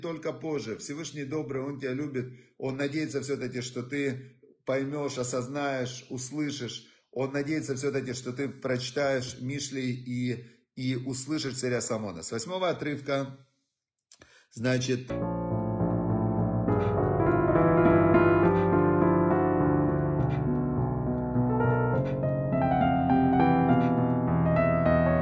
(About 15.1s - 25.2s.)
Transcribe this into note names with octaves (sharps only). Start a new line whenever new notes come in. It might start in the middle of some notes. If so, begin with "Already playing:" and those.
Already playing: A#1 C#5
F3
A2
A#1
A2
A#1
G2 G#4
G1 F#4
E4
G1 F4
D#4
E3 E4
F4
G2 E4
G2 F4
F3 G4
D3 F4
F3 E4
F3 F#4
D2
D2
B1
B2
B1
B2
B2
A4
B1 A#4
A4
F#1 C5
F#1 D#5
F2 E5
G5
F#5
F2 F5
C3 G5
F#5
E3 G5
B2 F5
B2
E2
D#5
E2 E5
E2 D#5
C#5